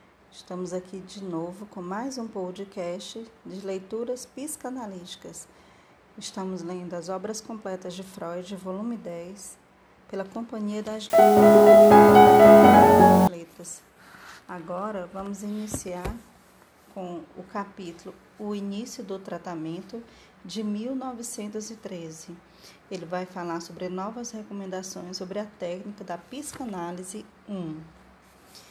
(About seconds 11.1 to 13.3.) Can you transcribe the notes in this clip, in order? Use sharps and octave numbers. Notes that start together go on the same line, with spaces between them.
E5
G#3 F#5
C#2
E5
G#3
E5
G#3
C#2 G#5
C#2
F#5
C#2
E5
C#2
F#1 F#5
G#5
F#1 A5
F#3 G#5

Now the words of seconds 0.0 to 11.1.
Estamos aqui de novo com mais um podcast de leituras psicanalíticas. Estamos lendo as obras completas de Freud, volume 10, pela Companhia das